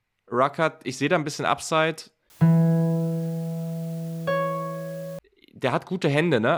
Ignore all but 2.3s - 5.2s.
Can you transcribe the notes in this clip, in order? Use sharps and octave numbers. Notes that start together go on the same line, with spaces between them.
E3
C#5